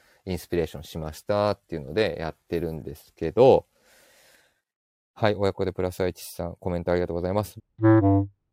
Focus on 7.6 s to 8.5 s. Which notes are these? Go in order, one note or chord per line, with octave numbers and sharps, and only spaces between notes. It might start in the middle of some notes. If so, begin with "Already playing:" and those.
A2
G2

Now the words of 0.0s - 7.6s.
インスピレーションしましたっていうのでやってるんですけど、はい、親子でプラス愛知さん、コメントありがとうございます。